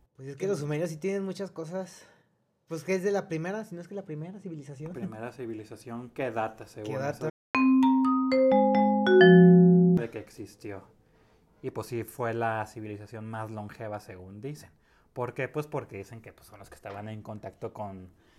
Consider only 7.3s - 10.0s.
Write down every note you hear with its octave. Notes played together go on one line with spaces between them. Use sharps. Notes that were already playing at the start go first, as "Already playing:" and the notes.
C4
A#5
D#6
C5
G#3
G#3
F#4
F3